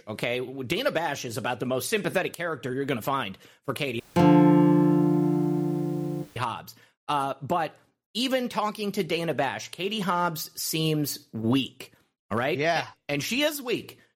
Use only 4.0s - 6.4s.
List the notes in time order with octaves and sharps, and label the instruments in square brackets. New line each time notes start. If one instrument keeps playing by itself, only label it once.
[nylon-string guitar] D3 F3